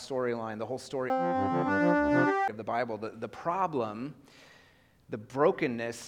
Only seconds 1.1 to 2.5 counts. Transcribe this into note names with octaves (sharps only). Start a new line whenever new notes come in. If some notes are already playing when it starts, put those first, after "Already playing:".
Already playing: C4
F3
G2
D3 F3
G2 D4
F3
D2
C3 F3
G4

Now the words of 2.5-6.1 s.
of the Bible, the, the problem, the brokenness